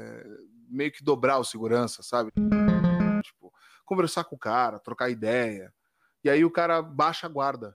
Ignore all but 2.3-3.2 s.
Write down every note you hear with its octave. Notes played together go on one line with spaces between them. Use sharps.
G#3
G#3
F3
F3
G#3